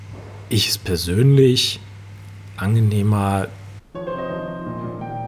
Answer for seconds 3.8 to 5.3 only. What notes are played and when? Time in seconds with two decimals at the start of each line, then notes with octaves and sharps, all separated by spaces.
3.94 F3 C#5
4.07 C5
4.13 C3
4.18 D#5
4.30 F3
4.47 F3
4.66 A#2
4.84 A#2
5.01 F3 G5